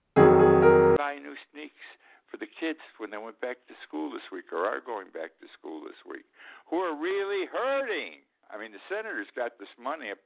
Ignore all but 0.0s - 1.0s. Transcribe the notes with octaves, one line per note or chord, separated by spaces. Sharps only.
F2 D#3 F#3 G#4
G#4
A#4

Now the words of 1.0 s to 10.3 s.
buy new sneaks for the kids when they went back to school this week or are going back to school this week, who are really hurting. I mean, the senators got this money.